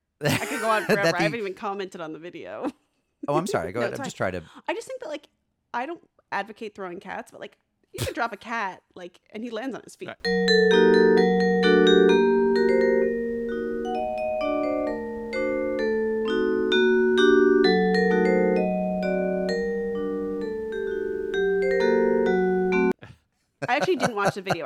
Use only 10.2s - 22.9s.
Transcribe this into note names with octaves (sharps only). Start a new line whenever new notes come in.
F#3 A#4
A4
A#3 D#4 F#4 G4
A4
F#3 A#4
A#4
A3 D4 F#4 A4
G4
A#3 G4
F#4 A#4
C5
A#4
A#3
D#4 F#4
F#5
A3 D#5
D#5
D4 F#4 D5
C5
A3 A#4
D4 F#4 C5
A3 A4
C4 D#4 F#4
A#3 F#4
D4 F#4 G4
F#3 A4
A#4
A3 D#4 F#4
C5
F#3 D#5
C4 F#4 D5
G3 A#4
D4 F#4
A3 A4
G4
D#4 F#4
F#3 G4
C5
A#4
A#3 F#4 A4
F#3 F#4
A3 C4 F#4